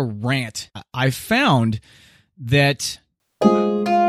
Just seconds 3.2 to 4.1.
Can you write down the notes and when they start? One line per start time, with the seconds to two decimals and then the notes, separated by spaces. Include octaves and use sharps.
3.41 G#3 F4 G#4 C5 D#5
3.86 F4